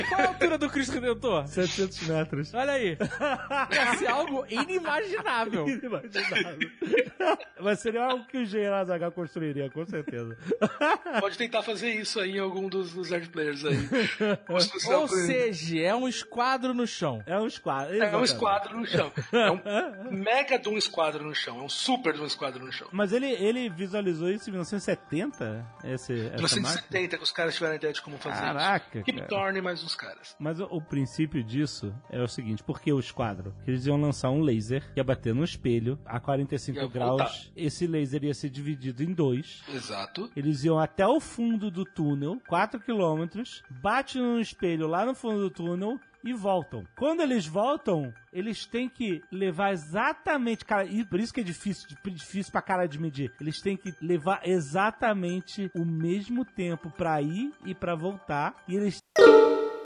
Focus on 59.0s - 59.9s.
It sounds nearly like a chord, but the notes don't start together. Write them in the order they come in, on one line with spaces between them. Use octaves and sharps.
D#5 G4 A#4 A4 D4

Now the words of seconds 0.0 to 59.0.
Qual é a altura do Cristo Redentor? 700 metros. Olha aí. Ia ser algo inimaginável. Inimaginável. Mas seria algo que o General Zagal construiria, com certeza. Pode tentar fazer isso aí em algum dos, dos nerd players aí. Ou seja, é um esquadro no chão. É um esquadro. É um exatamente. esquadro no chão. É um mega de um esquadro no chão. É um super de um esquadro no chão. Mas ele, ele visualizou isso em 1970? Esse, essa máquina? 1970 que os caras tiveram a ideia de como fazer Caraca, isso. Kip cara. Thorne e mais uns caras. Mas o, o princípio disso é o seguinte, por que o esquadro? Que eles iam lançar um laser que ia bater no espelho a 45 Ia graus. voltar. Esse laser ia ser dividido em dois. Exato. Eles iam até o fundo do túnel, 4 quilômetros, bate no espelho lá no fundo do túnel e voltam. Quando eles voltam, eles têm que levar exatamente, cara, e por isso que é difícil, difícil pra cara de medir. Eles têm que levar exatamente o mesmo tempo pra ir e pra voltar, e eles